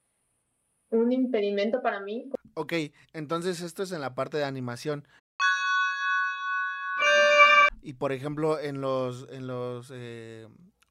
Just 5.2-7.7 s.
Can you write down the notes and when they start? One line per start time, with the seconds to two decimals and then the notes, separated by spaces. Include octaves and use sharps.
5.40 C#6 F#6 G#6
7.02 D5 G6 D#7 F7